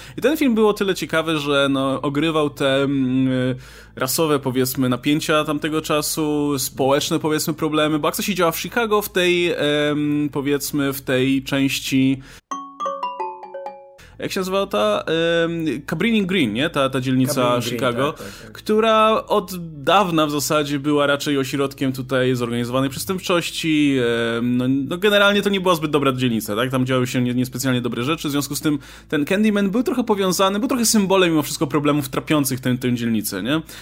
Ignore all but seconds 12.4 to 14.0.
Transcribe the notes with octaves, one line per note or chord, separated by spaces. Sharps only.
C#4 C#6
D6
C#5 C#6
B5
F#4 A5
G#5
C#5
G#5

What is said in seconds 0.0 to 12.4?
I ten film był o tyle ciekawy, że no, ogrywał te mm, rasowe, powiedzmy, napięcia tamtego czasu, społeczne, powiedzmy, problemy, bo akcja się działa w Chicago w tej, powiedzmy, w tej części